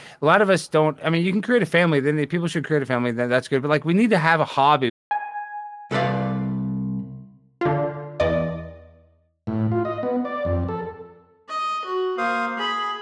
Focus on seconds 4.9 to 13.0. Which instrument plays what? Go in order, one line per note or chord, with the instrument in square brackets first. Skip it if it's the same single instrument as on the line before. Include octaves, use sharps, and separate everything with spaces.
[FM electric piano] G#5
[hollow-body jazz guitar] C2 A4 B4 D5 F5
[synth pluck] D3 F4
E2 D5 D#5
[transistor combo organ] A2
F4
D#5
B3
D5
F2
A4
[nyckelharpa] D#5
F#4
[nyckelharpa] A#3 [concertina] C5 F5 D#6
[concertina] G#4 [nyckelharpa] B5